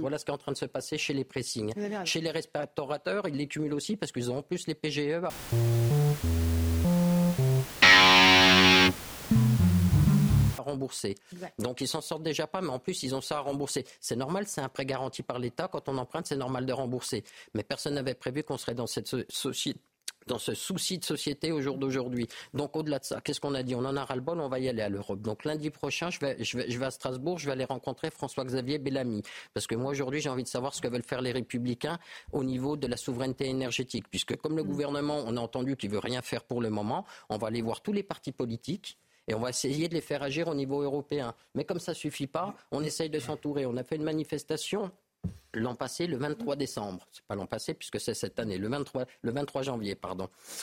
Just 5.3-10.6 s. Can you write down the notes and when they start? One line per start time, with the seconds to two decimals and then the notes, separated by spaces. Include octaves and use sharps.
5.52 A#2
5.90 D3
6.23 E2
6.84 F3
7.38 C3
7.84 F#2
9.31 B2 A3
9.59 F#2 F3 F#3
9.91 C#2 G2 D3 D#3
10.06 D3 G3 G#3
10.28 C2 G#2 C#3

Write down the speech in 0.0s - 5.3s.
Voilà ce qui est en train de se passer chez les pressings. Chez les restaurateurs, ils les cumulent aussi parce qu'ils ont en plus les PGE à